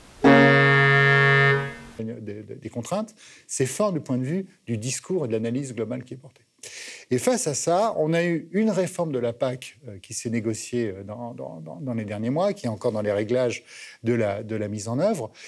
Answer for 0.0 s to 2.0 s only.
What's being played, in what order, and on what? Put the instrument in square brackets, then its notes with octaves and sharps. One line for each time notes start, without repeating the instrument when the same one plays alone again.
[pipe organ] C#3 [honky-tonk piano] A#3 C#4